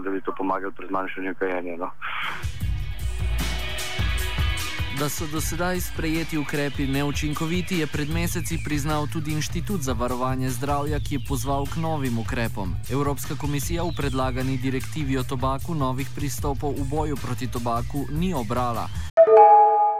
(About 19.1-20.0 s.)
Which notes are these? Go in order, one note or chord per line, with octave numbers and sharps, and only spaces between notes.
E5
A4
G#5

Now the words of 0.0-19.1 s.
da bi to pomagalo pri zmanjšanju kajenja. No. Da so do sedaj sprejeti ukrepi neučinkoviti, je pred meseci priznal tudi Inštitut za varovanje zdravja, ki je pozval k novim ukrepom. Evropska komisija v predlagani direktivi o tobaku novih pristopov v boju proti tobaku ni obrala,